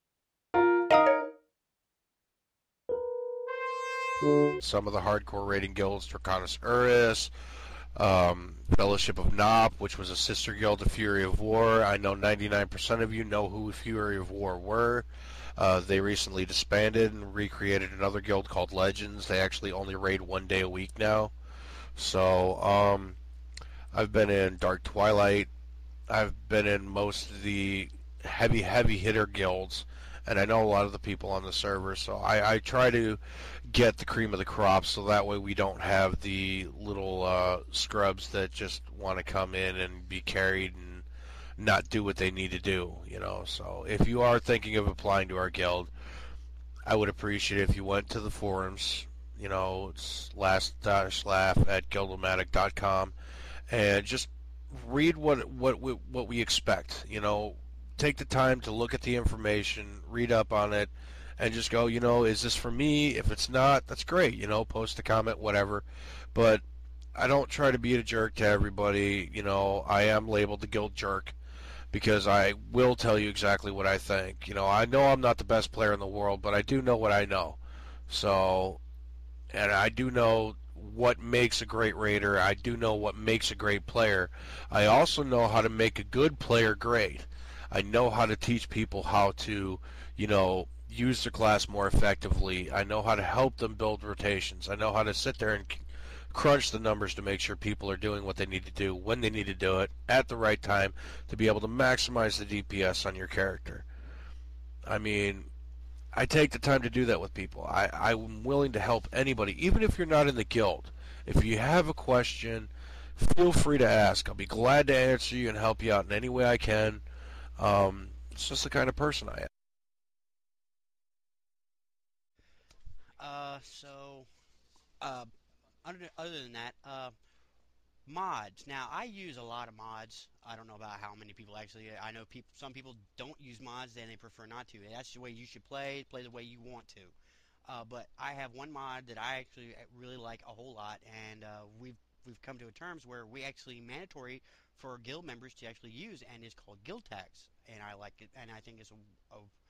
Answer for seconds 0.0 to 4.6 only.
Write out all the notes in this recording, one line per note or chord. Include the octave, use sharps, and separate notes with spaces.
F4 A#4
D#4 A#4 D#5 F5 D#6
C#5
A#4 B4
C5
D3 F#4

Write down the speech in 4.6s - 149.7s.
some of the hardcore raiding guilds, Draconis Urus, um, Fellowship of Nop, which was a sister guild of Fury of War. I know 99% of you know who Fury of War were. Uh, they recently disbanded and recreated another guild called Legends. They actually only raid one day a week now. So um, I've been in Dark Twilight. I've been in most of the heavy, heavy hitter guilds, and I know a lot of the people on the server, so I, I try to get the cream of the crop, so that way we don't have the little uh, scrubs that just want to come in and be carried and not do what they need to do. You know, so if you are thinking of applying to our guild, I would appreciate it if you went to the forums. You know, it's last dash laugh at guildomatic.com and just read what what we, what we expect. You know, take the time to look at the information, read up on it, and just go. You know, is this for me? If it's not, that's great. You know, post a comment, whatever. But I don't try to be a jerk to everybody. You know, I am labeled the guild jerk because I will tell you exactly what I think. You know, I know I'm not the best player in the world, but I do know what I know. So, and I do know what makes a great raider. I do know what makes a great player. I also know how to make a good player great. I know how to teach people how to, you know, use their class more effectively. I know how to help them build rotations. I know how to sit there and crunch the numbers to make sure people are doing what they need to do when they need to do it at the right time to be able to maximize the DPS on your character. I mean, I take the time to do that with people. I, I'm willing to help anybody, even if you're not in the guild. If you have a question, feel free to ask. I'll be glad to answer you and help you out in any way I can. Um, it's just the kind of person I am. Uh, so, uh, other, than that, uh, mods. Now, I use a lot of mods. I don't know about how many people actually. I know. Some people don't use mods, and they prefer not to. That's the way you should play. Play the way you want to. Uh, but I have one mod that I actually really like a whole lot, and uh, we've we've come to a terms where we actually mandatory for guild members to actually use, and it's called Guild Tax, and I like it, and I think it's a, a